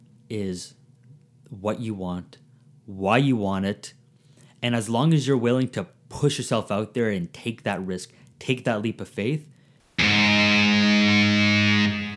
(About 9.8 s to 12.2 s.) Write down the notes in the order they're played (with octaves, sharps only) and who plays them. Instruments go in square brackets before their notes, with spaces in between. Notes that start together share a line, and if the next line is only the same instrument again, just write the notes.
[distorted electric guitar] E2 G#2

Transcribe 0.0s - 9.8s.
is what you want, why you want it, and as long as you're willing to push yourself out there and take that risk, take that leap of faith,